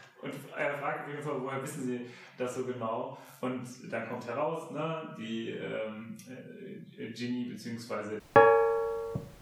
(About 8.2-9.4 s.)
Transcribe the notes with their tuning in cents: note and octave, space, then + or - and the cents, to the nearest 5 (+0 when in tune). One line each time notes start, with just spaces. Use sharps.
A#4 -35 C#5 +25 G#5 +0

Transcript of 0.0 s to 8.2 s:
Und er fragt auf jeden Fall, woher wissen Sie das so genau? Und dann kommt heraus, ne, die ähm, äh, Ginny bzw.